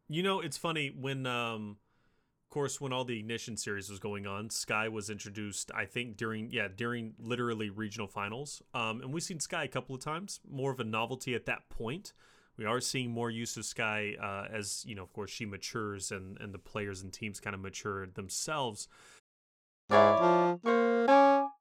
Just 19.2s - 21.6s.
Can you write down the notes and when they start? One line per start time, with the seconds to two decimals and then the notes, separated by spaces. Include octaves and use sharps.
19.91 G#2 E4 C#5 D5
20.20 F3
20.66 A#3 C5 C#6
21.08 C#4 G#5 D6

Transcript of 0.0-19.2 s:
You know, it's funny when um course, when all the Ignition series was going on, Skye was introduced. I think during yeah during literally regional finals, um, and we've seen Skye a couple of times. More of a novelty at that point. We are seeing more use of Skye uh, as you know, of course, she matures and and the players and teams kind of mature themselves.